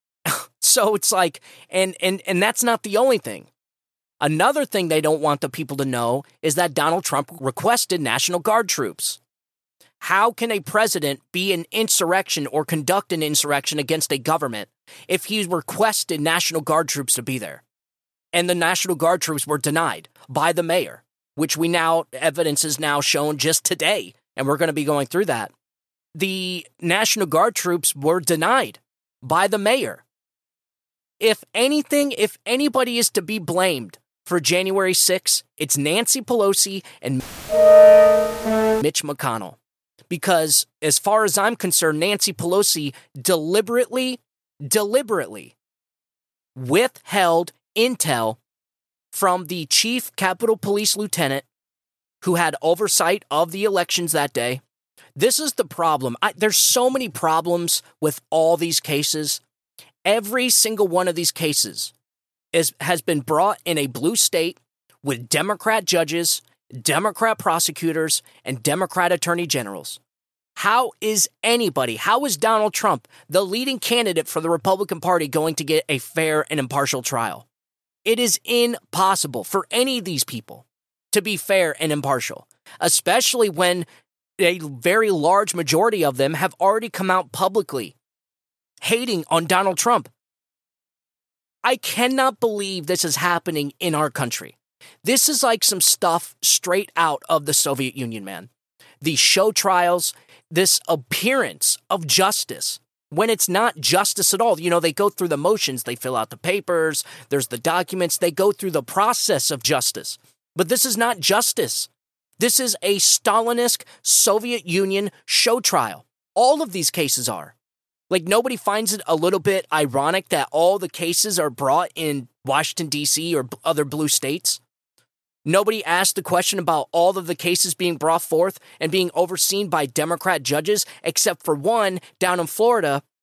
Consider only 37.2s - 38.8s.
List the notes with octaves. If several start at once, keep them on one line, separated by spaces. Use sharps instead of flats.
A3 A#4 D#5
A3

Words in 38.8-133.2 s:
Mitch McConnell. Because as far as I'm concerned, Nancy Pelosi deliberately, deliberately withheld intel from the chief Capitol Police lieutenant who had oversight of the elections that day. This is the problem. I, there's so many problems with all these cases. Every single one of these cases is, has been brought in a blue state with Democrat judges, Democrat prosecutors, and Democrat attorney generals. How is anybody, how is Donald Trump, the leading candidate for the Republican Party, going to get a fair and impartial trial? It is impossible for any of these people to be fair and impartial, especially when a very large majority of them have already come out publicly hating on Donald Trump. I cannot believe this is happening in our country. This is like some stuff straight out of the Soviet Union, man. These show trials, this appearance of justice when it's not justice at all. You know, they go through the motions, they fill out the papers, there's the documents, they go through the process of justice. But this is not justice. This is a Stalinist Soviet Union show trial. All of these cases are. Like, nobody finds it a little bit ironic that all the cases are brought in Washington, D.C. or other blue states? Nobody asked the question about all of the cases being brought forth and being overseen by Democrat judges, except for one down in Florida.